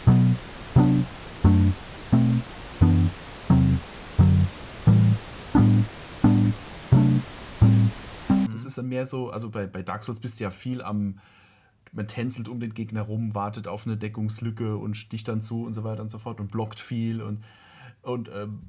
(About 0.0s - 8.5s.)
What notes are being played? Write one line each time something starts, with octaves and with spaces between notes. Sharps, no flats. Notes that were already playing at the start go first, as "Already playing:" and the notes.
B2 F#3 B3
C3 F#3 B3 D4
F#2 F#3 A3 D4
B2 A3 C4
F#2 E3 B3 D4
E2 C3 F#3 C4
F#2 D3 F#3
A2 E3 G3
A2 G3 B3 D4
A2 G3 B3 D4
C3 F#3 A3 D4
A2 G3 C4
G3 C4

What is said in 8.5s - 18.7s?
Mhm. Das ist ja mehr so, also bei, bei Dark Souls bist du ja viel am, man tänzelt um den Gegner rum, wartet auf eine Deckungslücke und sticht dann zu und so weiter und so fort und blockt viel und und äh,